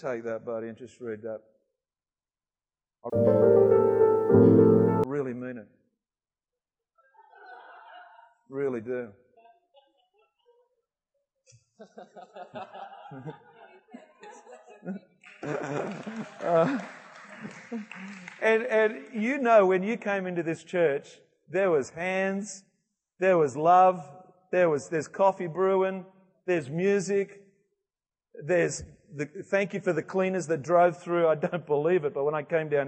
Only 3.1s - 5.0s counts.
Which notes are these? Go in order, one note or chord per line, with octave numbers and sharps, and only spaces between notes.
A2 G3 A#3 A#4 D5
A4 C5
G4 A#4
G4
A4
A4
A2 F3 A3 C4 G4 A#4
A4
A4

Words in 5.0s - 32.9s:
really mean it. Really do. uh, and, and you know when you came into this church, there was hands, there was love. There was, there's coffee brewing. There's music. There's the, thank you for the cleaners that drove through. I don't believe it, but when I came down